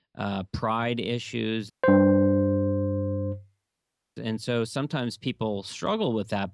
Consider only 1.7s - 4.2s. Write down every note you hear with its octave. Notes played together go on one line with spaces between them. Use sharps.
G2 C5